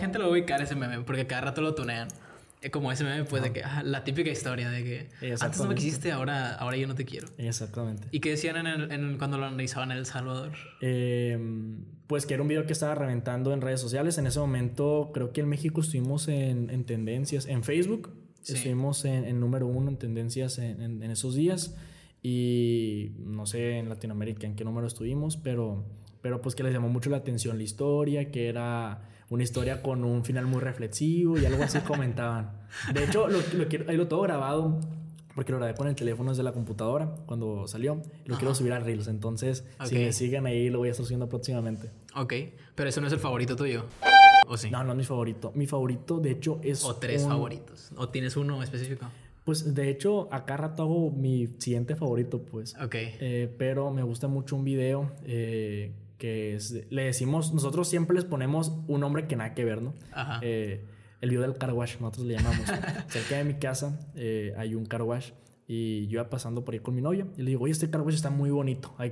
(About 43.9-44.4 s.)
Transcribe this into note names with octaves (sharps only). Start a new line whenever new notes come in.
G5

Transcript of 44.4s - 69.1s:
¿o sí? No, no es mi favorito. Mi favorito, de hecho, es. O tres favoritos. ¿O tienes uno específico? Pues de hecho, acá rato hago mi siguiente favorito, pues. Ok. Eh, pero me gusta mucho un video eh, que le decimos, nosotros siempre les ponemos un nombre que nada que ver, ¿no? Ajá. Eh, el video del car wash, nosotros le llamamos. Cerca de mi casa hay un car wash y yo iba pasando por ahí con mi novia y le digo, oye, este car wash está muy bonito, hay